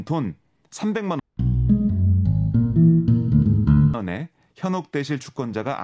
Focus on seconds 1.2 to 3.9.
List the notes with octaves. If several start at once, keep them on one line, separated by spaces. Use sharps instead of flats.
B1
G#3
F#2
G#1
A#2
E3
A#2
D2
G#2
D2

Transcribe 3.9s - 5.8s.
원에 현혹되실 주권자가